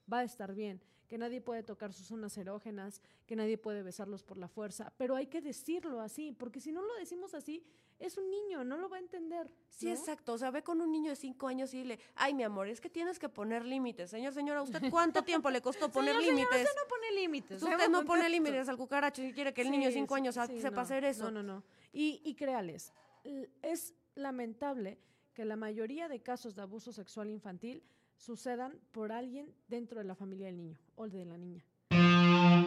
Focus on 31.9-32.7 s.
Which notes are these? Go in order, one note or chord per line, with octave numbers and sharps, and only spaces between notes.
F3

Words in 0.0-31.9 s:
va a estar bien. Que nadie puede tocar sus zonas erógenas, que nadie puede besarlos por la fuerza. Pero hay que decirlo así, porque si no lo decimos así, es un niño, no lo va a entender. Sí, exacto. O sea, ve con un niño de cinco años y dile, ay, mi amor, es que tienes que poner límites. Señor, señora, ¿usted cuánto tiempo le costó poner Señor, señor, límites? usted no pone límites. Usted no pone límites al cucaracho y quiere que el niño de cinco años sí, sepa no, hacer eso. No, no, no. Y, y créales, es lamentable que la mayoría de casos de abuso sexual infantil sucedan por alguien dentro de la familia del niño o de la niña,